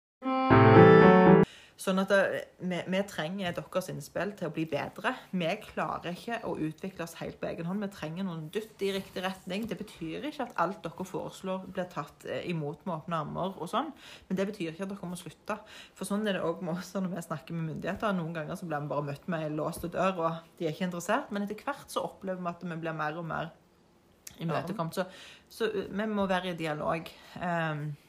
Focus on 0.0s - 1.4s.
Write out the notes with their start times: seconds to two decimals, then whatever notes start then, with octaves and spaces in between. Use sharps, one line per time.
0.24 C4
0.50 A2 C3
0.65 A3
0.75 E3 G3 A4
1.00 F#3 A3
1.26 E3 G3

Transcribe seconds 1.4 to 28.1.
Sånn at det, vi, vi trenger deres innspill til å bli bedre. Vi klarer ikke å utvikle oss helt på egen hånd. Vi trenger noen dytt i riktig retning. Det betyr ikke at alt dere foreslår, blir tatt eh, imot med åpne armer og sånn. Men det betyr ikke at dere må slutte. For sånn er det òg med oss når vi snakker med myndigheter. Noen ganger så blir vi bare møtt med ei låst dør, og de er ikke interessert. Men etter hvert så opplever vi at vi blir mer og mer imøtekommet. Så, så uh, vi må være i dialog. Um,